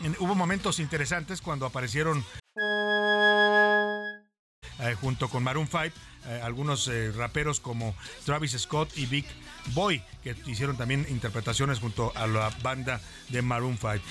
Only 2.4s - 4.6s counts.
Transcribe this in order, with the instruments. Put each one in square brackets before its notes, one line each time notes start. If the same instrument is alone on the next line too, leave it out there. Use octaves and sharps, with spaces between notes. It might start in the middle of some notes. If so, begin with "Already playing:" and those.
[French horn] G#3 [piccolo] G#6